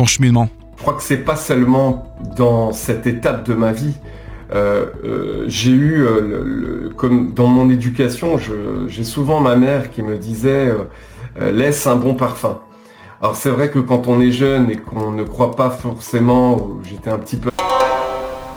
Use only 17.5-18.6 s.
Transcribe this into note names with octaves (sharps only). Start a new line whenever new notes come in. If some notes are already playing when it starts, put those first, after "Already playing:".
F#3
C4
C3